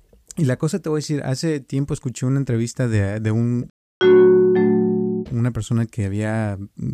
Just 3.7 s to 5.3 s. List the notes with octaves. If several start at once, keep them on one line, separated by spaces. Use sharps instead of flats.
A#2 F#3 A3 D4 F#4
A#2 F#3 A3 D4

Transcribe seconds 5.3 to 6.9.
una persona que había